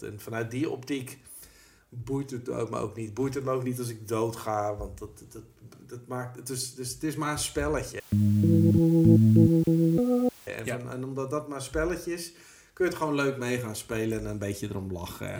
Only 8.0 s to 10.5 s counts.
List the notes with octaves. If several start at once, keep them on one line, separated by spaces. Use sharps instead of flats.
G#2
E3
E3
A2
E3
E3
B3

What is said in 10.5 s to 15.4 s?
En, Ja. van- en omdat dat maar een spelletje is, kun je het gewoon leuk mee gaan spelen en een beetje erom lachen Ja.